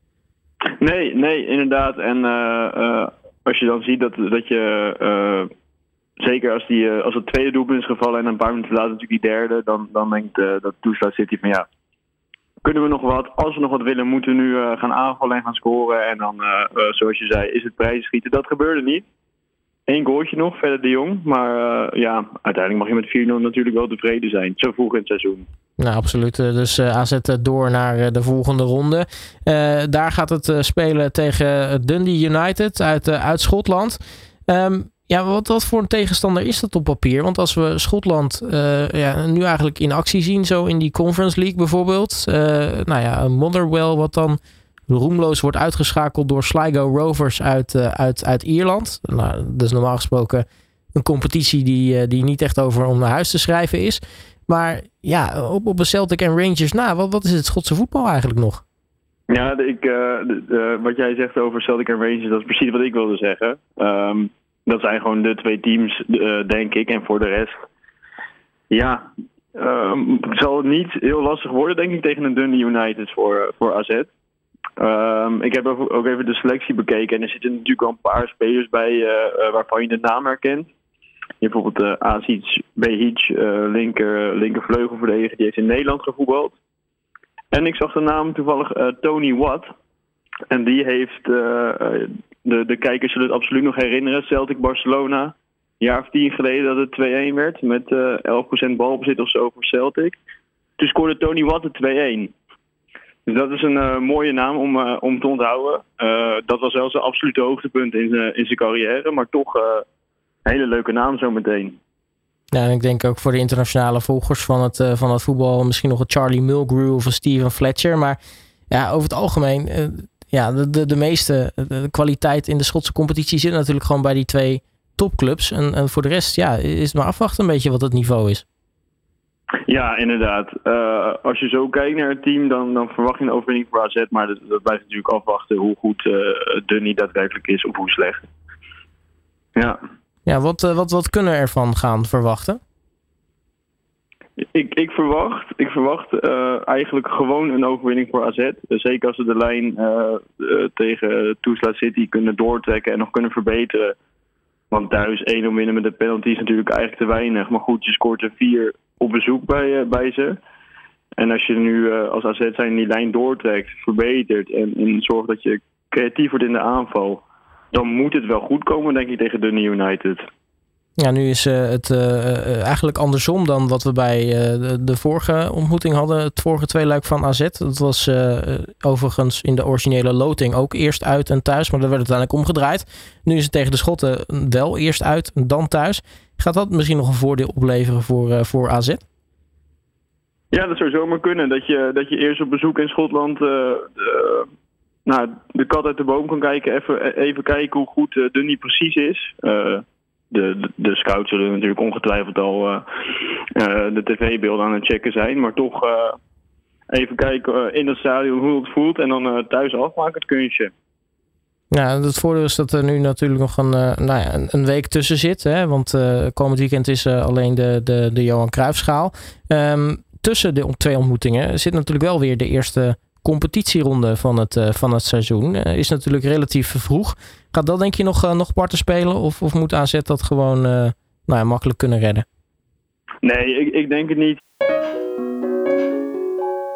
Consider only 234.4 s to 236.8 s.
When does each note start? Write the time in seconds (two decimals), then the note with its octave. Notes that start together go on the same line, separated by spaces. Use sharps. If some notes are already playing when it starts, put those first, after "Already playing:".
234.61 C#5
234.69 D#4 D#5
234.93 F#4 B4
235.18 B3
235.42 D#4 F#4 C#5
235.66 C#4 C#5
235.90 E4 G#4
236.14 F#4
236.38 C#5 G#5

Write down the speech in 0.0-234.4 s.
Nee, nee, inderdaad. En uh, als je dan ziet dat, dat je zeker als, die, als het tweede doelpunt is gevallen en een paar minuten later natuurlijk die derde, dan, dan denkt dat Toesla City van ja, kunnen we nog wat. Als we nog wat willen, moeten we nu uh, gaan aanvallen en gaan scoren. En dan, uh, uh, zoals je zei, is het prijzen schieten. Dat gebeurde niet. Eén goaltje nog, verder de Jong. Maar ja, uiteindelijk mag je met 4-0 natuurlijk wel tevreden zijn. Zo vroeg in het seizoen. Nou, absoluut. Dus AZ door naar de volgende ronde. daar gaat het spelen tegen Dundee United uit, uit Schotland. Um, ja, wat, wat voor een tegenstander is dat op papier? Want als we Schotland uh, ja, nu eigenlijk in actie zien, zo in die Conference League bijvoorbeeld. Uh, nou ja, Motherwell, wat dan roemloos wordt uitgeschakeld door Sligo Rovers uit, uh, uit, uit Ierland. Nou, dat is normaal gesproken een competitie die, die niet echt over om naar huis te schrijven is. Maar ja, op, op Celtic en Rangers na, wat, wat is het Schotse voetbal eigenlijk nog? Ja, ik, de, de, wat jij zegt over Celtic en Rangers, dat is precies wat ik wilde zeggen. Um, dat zijn gewoon de twee teams, uh, denk ik. En voor de rest, ja, um, zal het niet heel lastig worden, denk ik, tegen een Dundee United voor, voor AZ. Um, ik heb ook even de selectie bekeken en er zitten natuurlijk al een paar spelers bij uh, waarvan je de naam herkent. Bijvoorbeeld uh, Aziz Behic, uh, linker, linker vleugelverdediger, die heeft in Nederland gevoetbald. En ik zag de naam toevallig Tony Watt. En die heeft de, de kijkers zullen het absoluut nog herinneren. Celtic Barcelona, een jaar of tien geleden dat het 2-1 werd. Met uh, 11% balbezit of zo voor Celtic. Toen scoorde Tony Watt de 2-1. Dus dat is een uh, mooie naam om, uh, om te onthouden. Dat was wel zijn absolute hoogtepunt in, in zijn carrière. Maar toch een hele leuke naam zometeen. Ja, en ik denk ook voor de internationale volgers van het, van het voetbal... misschien nog een Charlie Mulgrew of een Steven Fletcher. Maar ja, over het algemeen ja, de, de, de meeste de kwaliteit in de Schotse competitie zit natuurlijk gewoon bij die twee topclubs. En, en voor de rest, ja, is het maar afwachten een beetje wat het niveau is. Ja, inderdaad. Uh, als je zo kijkt naar het team, dan, dan verwacht je een overwinning voor AZ. Maar dat, dat blijft natuurlijk afwachten hoe goed uh, Dunny daadwerkelijk is of hoe slecht. Ja. Ja, wat, uh, wat, wat kunnen we ervan gaan verwachten? Ik, ik verwacht, ik verwacht uh, eigenlijk gewoon een overwinning voor AZ. Zeker als ze de lijn uh, uh, tegen Tuzla City kunnen doortrekken en nog kunnen verbeteren. Want thuis 1-0 winnen met de penalty is natuurlijk eigenlijk te weinig. Maar goed, je scoort er 4 op bezoek bij, bij ze. En als je nu als AZ zijn die lijn doortrekt, verbetert en, en zorgt dat je creatief wordt in de aanval... dan moet het wel goed komen, denk ik, tegen Dundee United. Ja, nu is uh, het uh, eigenlijk andersom dan wat we bij de, vorige ontmoeting hadden. Het vorige tweeluik van AZ. Dat was overigens in de originele loting ook eerst uit en thuis. Maar dat werd uiteindelijk omgedraaid. Nu is het tegen de Schotten wel eerst uit en dan thuis. Gaat dat misschien nog een voordeel opleveren voor, voor AZ? Ja, dat zou zomaar kunnen. Dat je, dat je eerst op bezoek in Schotland nou, de kat uit de boom kan kijken. Even, even kijken hoe goed Dunny precies is de, de, scouts zullen natuurlijk ongetwijfeld al de tv-beelden aan het checken zijn. Maar toch even kijken in het stadion hoe het voelt en dan thuis afmaken het kunstje. Ja, het voordeel is dat er nu natuurlijk nog een, nou ja, een week tussen zit. Hè? Want komend weekend is alleen de, de, de Johan Cruijffschaal. Um, tussen de twee ontmoetingen zit natuurlijk wel weer de eerste competitieronde van het, uh, van het seizoen. Uh, is natuurlijk relatief vroeg. Gaat dat denk je nog, uh, nog parten spelen? Of, of moet AZ dat gewoon nou ja, makkelijk kunnen redden? Nee, ik, ik denk het niet.